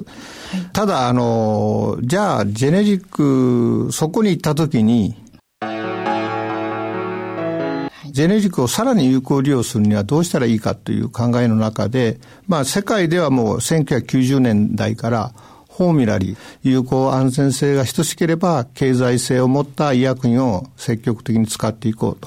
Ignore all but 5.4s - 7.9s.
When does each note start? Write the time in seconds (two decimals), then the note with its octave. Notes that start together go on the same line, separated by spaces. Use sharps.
5.62 A2 F#5
5.84 F#3
6.06 A2 G#5
6.27 A2
6.49 A2 F#5
6.71 A2
6.94 F#3
7.15 A2
7.38 E3 E5
7.60 C#3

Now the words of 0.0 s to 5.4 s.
はい、ただ、あの、じゃあ、ジェネリック、そこに行った時に、